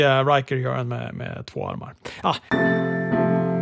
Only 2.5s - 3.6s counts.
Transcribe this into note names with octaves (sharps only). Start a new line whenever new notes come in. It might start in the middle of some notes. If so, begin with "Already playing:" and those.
C3 F3 A3 A6
C3 F3 A3